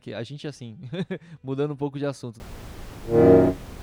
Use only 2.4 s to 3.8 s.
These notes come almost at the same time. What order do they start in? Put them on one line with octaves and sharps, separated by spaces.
A#2 D#3 F#2